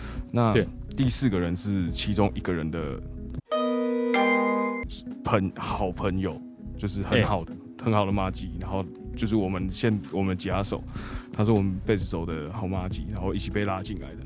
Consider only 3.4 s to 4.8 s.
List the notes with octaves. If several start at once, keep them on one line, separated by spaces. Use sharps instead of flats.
B3 A#4 D#5
G3 G#3 G5 C7